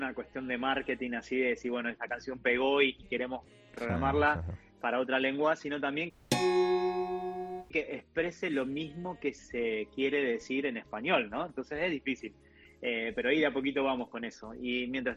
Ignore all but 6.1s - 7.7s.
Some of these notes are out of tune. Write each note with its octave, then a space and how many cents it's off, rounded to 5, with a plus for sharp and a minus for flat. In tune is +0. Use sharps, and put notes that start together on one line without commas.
F#3 +0 F#4 -35 G#5 +0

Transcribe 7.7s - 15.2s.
que exprese lo mismo que se quiere decir en español, ¿no? Entonces es difícil. Eh, pero ahí de a poquito vamos con eso. Y mientras